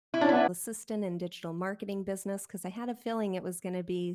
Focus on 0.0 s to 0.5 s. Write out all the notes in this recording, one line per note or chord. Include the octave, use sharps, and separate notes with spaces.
E4
C#4 D4
B3 E4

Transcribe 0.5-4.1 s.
assistant and digital marketing business because I had a feeling it was going to be